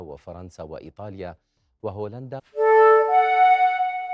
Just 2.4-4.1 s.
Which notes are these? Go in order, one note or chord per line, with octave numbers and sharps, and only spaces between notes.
A4 D5
F#5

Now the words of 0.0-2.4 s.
وفرنسا وإيطاليا وهولندا